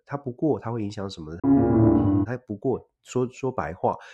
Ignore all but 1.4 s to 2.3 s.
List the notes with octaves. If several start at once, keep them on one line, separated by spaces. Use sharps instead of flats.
C#3
A#2
A2
G2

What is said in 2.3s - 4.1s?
它不过，说说白话，